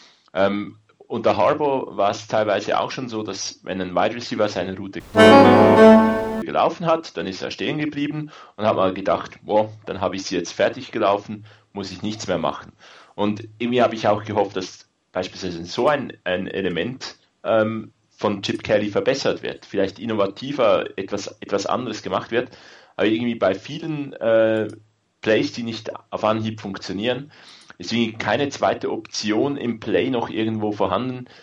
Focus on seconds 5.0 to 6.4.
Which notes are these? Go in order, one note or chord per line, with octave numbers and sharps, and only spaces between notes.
G#2 F#3 A3
C#4
B3
A3
A3